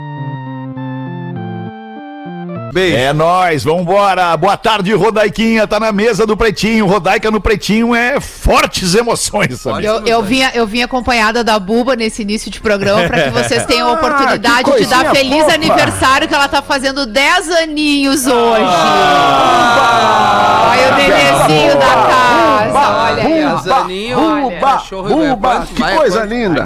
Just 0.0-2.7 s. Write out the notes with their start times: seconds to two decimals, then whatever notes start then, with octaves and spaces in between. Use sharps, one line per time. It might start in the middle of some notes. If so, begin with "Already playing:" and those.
Already playing: D3 A#5
0.17 C3
0.46 C4
0.76 C3 A5
1.06 F3
1.36 A2 G5
1.66 A3
1.96 D4
2.25 F3
2.49 D5
2.55 A#2 E5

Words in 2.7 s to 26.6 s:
Beijo. É nóis, vambora. Boa tarde, Rodaiquinha. Tá na mesa do Pretinho. Rodaica no Pretinho é fortes emoções, sabe? Eu, eu, vim, eu vim acompanhada da Buba nesse início de programa para que vocês tenham a Ah, oportunidade que de dar feliz fofa. aniversário, que ela tá fazendo 10 aninhos hoje. Olha o bebezinho da casa. Olha aí, ó. Zaninho, Olha. cachorro Buba, levante, que vai, coisa Coisa linda.